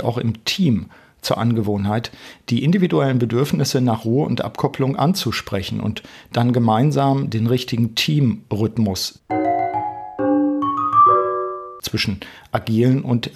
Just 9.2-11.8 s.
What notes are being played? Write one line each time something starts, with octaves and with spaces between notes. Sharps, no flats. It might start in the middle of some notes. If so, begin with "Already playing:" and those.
D#4 F#4 A#4 C#5 F#5
F5
F#5
G#5
D4 G4 C5
C#6
D#6
D6
F#4 B4 D5